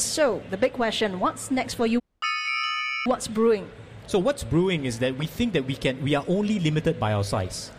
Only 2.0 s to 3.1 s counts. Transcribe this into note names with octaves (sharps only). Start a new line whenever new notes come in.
D#6 E6 A6 C#7 D#7
C#7 D7
F#7